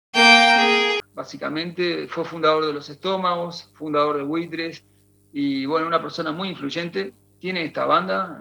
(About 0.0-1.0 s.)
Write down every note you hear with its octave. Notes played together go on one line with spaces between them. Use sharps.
A#3 G5
G#4